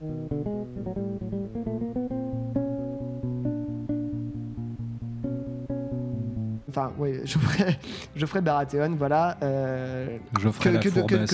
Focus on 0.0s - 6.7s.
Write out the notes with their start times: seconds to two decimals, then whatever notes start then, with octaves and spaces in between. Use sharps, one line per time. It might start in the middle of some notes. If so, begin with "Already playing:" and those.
Already playing: D#3
0.09 B2
0.31 B2 D3
0.46 G#3
0.53 B2
0.76 A2 G3
0.86 F#3
0.96 A2 G3
1.21 A2 F#3
1.32 G3
1.44 A2
1.55 A#3
1.66 A#2 A3
1.81 A#3
1.88 A#2
1.96 B3
2.10 A#2 C4
2.33 A#2
2.55 B2 C#4
2.78 B2
3.00 B2
3.23 B2
3.45 A#2 D4
3.68 A#2
3.89 A#2 D4
4.12 A#2
4.34 A#2
4.57 A#2
4.79 A#2
5.02 A#2
5.24 B2 C#4
5.47 B2
5.69 B2 C#4
5.91 B2
6.13 A2
6.36 A2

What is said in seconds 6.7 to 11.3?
Enfin, oui, Geoffrey, Geoffrey Baratheon, voilà. euh, Geoffrey que, que- que- fourbasse.